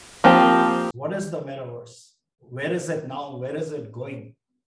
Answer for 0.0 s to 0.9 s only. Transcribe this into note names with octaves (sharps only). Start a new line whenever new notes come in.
F3 A#3 C4 G4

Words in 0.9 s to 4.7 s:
What is the metaverse? Where is it now? Where is it going?